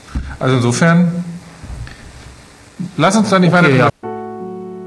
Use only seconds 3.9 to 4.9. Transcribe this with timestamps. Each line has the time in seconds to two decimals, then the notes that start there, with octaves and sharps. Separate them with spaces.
4.03 A2 F#4 A4
4.40 F#3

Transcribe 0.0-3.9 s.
also insofern, lass uns da nicht weiter Okay, drüber ja.